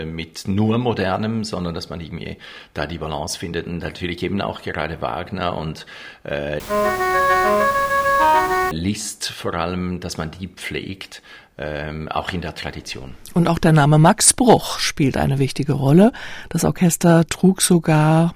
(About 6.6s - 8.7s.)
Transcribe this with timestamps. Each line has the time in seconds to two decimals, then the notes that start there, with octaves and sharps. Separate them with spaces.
6.70 G#3
6.84 F#4
6.99 F#4
7.14 C#5
7.29 F#4
7.44 G#3
7.59 C#5
7.74 C#5
7.89 C#5
8.04 C#5
8.19 D#4
8.34 F#4
8.50 F#4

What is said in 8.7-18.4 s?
Liszt vor allem, dass man die pflegt ähm, auch in der Tradition. Und auch der Name Max Bruch spielt eine wichtige Rolle. Das Orchester trug sogar